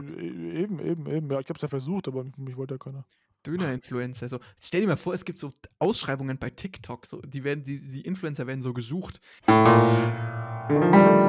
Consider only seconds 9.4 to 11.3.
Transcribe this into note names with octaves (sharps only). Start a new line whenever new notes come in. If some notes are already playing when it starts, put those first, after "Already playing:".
A2
A#2
D3
D#3
F3
G3
A3